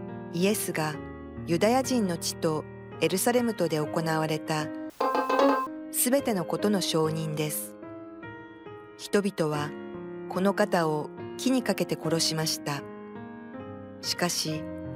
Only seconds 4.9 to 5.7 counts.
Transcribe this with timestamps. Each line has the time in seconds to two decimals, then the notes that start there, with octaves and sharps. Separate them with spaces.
5.00 C4 C5
5.15 C4 C5
5.29 C4 C5
5.39 C#4 C#5
5.49 C4 C5